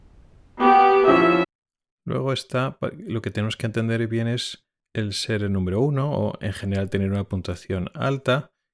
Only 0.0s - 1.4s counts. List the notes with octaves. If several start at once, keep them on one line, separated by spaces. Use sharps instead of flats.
B3 G4
F3 C#4 E4 E5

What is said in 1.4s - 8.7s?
Luego está, lo que tenemos que entender bien es el ser el número uno o en general tener una puntuación alta,